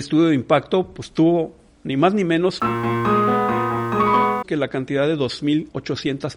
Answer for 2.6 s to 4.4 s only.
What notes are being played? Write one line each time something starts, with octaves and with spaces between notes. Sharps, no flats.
A#2 E6
A#2
G#3 D#6
B3
A#2 D#6
A#2
G#3 D#6
C#6
B5
B3 C#6